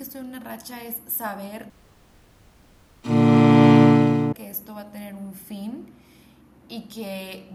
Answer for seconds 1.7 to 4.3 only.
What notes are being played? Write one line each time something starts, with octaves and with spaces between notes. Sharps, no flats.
A#2 D3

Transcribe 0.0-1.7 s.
estoy en una racha es saber